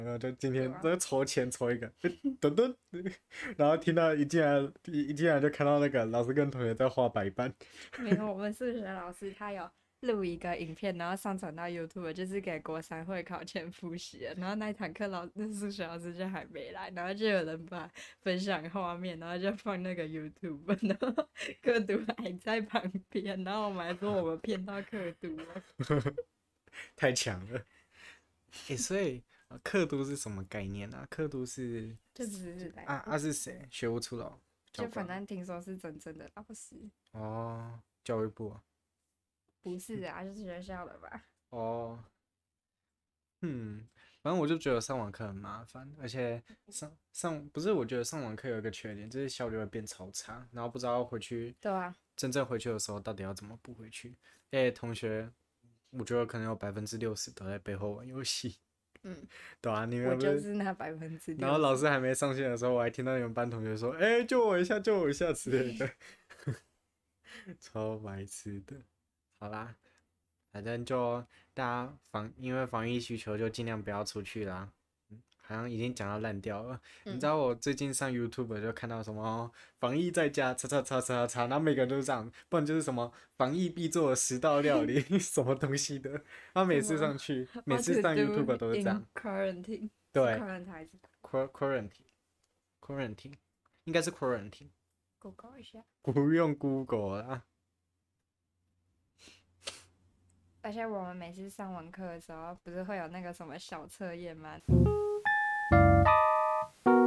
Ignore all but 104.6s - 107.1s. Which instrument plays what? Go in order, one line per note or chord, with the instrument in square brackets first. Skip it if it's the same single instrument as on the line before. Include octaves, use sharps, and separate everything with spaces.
[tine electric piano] D#2 B2 F3
G#4
G#5 A6
C#2 F#2 E4 D5 F5
D#5 A5 B5 D6 D#6
B3 F#4 A#4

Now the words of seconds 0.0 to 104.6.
然后就今天都抽签抽一个，噔噔，然后听到一进来一一进来就看到那个老师跟同学在画白板。没有，我们数学老师他有。录一个影片，然后上传到 YouTube，就是给国三会考前复习。然后那一堂课老那数学老师就还没来，然后就有人把 分享画面，然后就放那个 YouTube， 然后 刻读还在旁边，然后我们还说我们骗到刻读了，太强了。诶、欸，所以刻读是什么概念啊？刻读是就只是啊啊是谁？学不出来，就反正听说是真正的老师哦，教育部。不是啊，就是学校的吧。哦，嗯，反正我就觉得上网课很麻烦，而且上上不是，我觉得上网课有一个缺点，就是效率会变超差，然后不知道回去。对啊。真正回去的时候，到底要怎么补回去？哎，同学，我觉得可能有百分之六十都在背后玩游戏。嗯，对啊，你们我就是那百分之。然后老师还没上线的时候，我还听到你们班同学说：“哎，救我一下，救我一下之类的。”超白痴的。好啦，反正就大家防，因为防疫需求，就尽量不要出去啦。好像已经讲到烂掉了。嗯、你知道我最近上 YouTube 就看到什么防疫在家，叉叉叉叉叉，然后每个人都是这样，不然就是什么防疫必做的十道料理， 什么东西的。他每次上去，每次上 YouTube 都是这样。Quarantine。对。Quarantine。Quarantine。Quarantine。应该是 Quarantine。Google 一下。不用 Google 啦。而且我们每次上完课的时候，不是会有那个什么小测验吗？